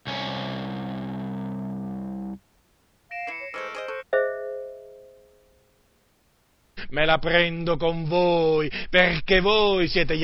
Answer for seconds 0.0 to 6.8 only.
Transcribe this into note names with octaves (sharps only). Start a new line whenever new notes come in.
C2 C#4
F5 A#6 D7 E7
E3 E4 C7 C#7
C#5
E3 G#3 A3 C5 E6 F6 C#7
G#4 C5 C#5 D#5
A4 C#6 F#6
G#4 C5 D#5 E5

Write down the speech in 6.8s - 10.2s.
me la prendo con voi, perché voi siete gli